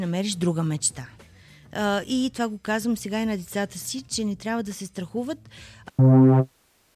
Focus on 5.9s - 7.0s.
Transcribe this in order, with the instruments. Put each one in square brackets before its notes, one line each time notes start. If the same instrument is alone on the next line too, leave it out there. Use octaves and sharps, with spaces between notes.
[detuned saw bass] C3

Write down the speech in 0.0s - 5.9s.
намериш друга мечта. И това го казвам сега и на децата си, че не трябва да се страхуват.